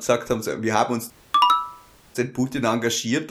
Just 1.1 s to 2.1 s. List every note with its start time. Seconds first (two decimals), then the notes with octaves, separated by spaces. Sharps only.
1.34 D6
1.42 B5
1.50 E6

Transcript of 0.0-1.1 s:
gesagt haben, wir haben uns